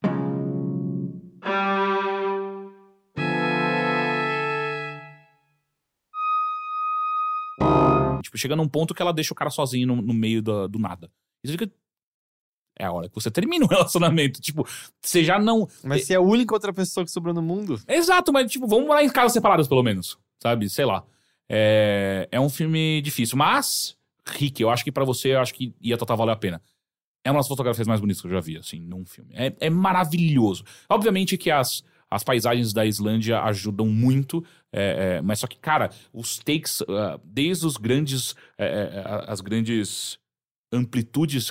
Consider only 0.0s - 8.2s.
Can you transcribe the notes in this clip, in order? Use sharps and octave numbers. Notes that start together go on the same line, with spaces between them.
B1 C#3 F3 F#3 G#3
G3
D3 F3 B3 A4 E5 G#5
D#6
G#1 C#2 C3 F3 D#6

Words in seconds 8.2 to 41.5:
Tipo, chega num ponto que ela deixa o cara sozinho no, no meio do, do nada. E você fica. É a hora que você termina o relacionamento. Tipo, você já não. Mas se é a única outra pessoa que sobrou no mundo. Exato, mas tipo, vamos morar em casas separadas, pelo menos. Sabe? Sei lá. É, é um filme difícil. Mas, Rick, eu acho que pra você, eu acho que ia total valer a pena. É uma das fotografias mais bonitas que eu já vi, assim, num filme. É, é maravilhoso. Obviamente que as, as paisagens da Islândia ajudam muito, é, é, mas só que, cara, os takes, ah, desde os grandes, é, é, as grandes amplitudes